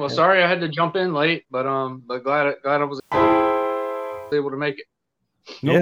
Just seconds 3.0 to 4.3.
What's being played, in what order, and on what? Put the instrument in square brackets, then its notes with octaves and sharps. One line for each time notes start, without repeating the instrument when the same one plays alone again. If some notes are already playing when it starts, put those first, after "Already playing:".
[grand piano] E4 G#4 C5 G5 A5 B5